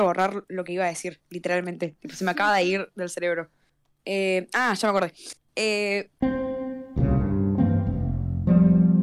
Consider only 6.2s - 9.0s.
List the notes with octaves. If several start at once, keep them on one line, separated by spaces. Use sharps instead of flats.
C4
D1 C2 A#2 C#3
G2
G2 E3 A#3 C4
F1
F3 G3 B3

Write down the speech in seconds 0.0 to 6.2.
de borrar lo que iba a decir, literalmente. Tipo, se me acaba de ir del cerebro. Eh, ah, ya me acordé. Eh,